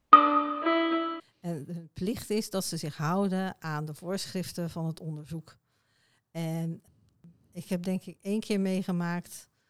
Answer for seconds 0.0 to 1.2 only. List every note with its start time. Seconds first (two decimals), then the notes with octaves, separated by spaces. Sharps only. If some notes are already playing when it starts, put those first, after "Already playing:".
0.13 D4 D#6
0.63 E4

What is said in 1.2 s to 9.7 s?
En hun plicht is dat ze zich houden aan de voorschriften van het onderzoek. En ik heb denk ik één keer meegemaakt